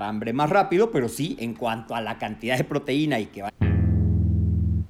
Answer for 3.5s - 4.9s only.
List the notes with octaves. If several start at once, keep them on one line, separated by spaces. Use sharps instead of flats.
E2 G#2